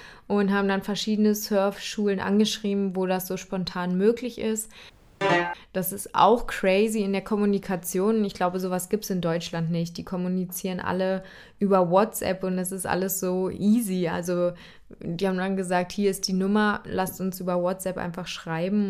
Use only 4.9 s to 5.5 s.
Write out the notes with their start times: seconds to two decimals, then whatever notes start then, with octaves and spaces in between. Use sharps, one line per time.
5.21 G3
5.29 F3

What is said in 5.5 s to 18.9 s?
Das ist auch crazy in der Kommunikation. Ich glaube, sowas gibt es in Deutschland nicht. Die kommunizieren alle über WhatsApp und es ist alles so easy. Also die haben dann gesagt, hier ist die Nummer, lasst uns über WhatsApp einfach schreiben.